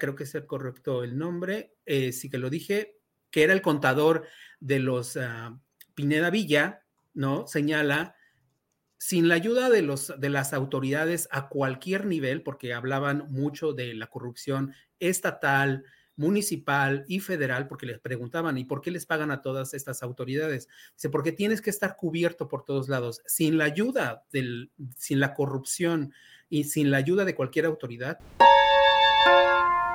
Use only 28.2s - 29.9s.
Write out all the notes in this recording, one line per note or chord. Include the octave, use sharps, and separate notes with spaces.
C#5 A5 A#5
F4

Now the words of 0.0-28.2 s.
creo que es el correcto el nombre, eh, sí que lo dije, que era el contador de los ah, Pineda Villa, ¿no? Señala, sin la ayuda de, los, de las autoridades a cualquier nivel, porque hablaban mucho de la corrupción estatal, municipal y federal, porque les preguntaban, ¿y por qué les pagan a todas estas autoridades? Dice, porque tienes que estar cubierto por todos lados. Sin la ayuda, del, sin la corrupción, y sin la ayuda de cualquier autoridad,